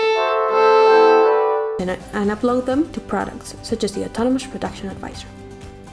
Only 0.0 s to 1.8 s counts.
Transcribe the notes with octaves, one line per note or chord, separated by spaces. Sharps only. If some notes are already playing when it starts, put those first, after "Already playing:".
Already playing: A4
F#4 C5 E5
G3 C4 G4 A4 C5 E5
B3 E4 G4 C5 G5
F#4 B4 D5 G5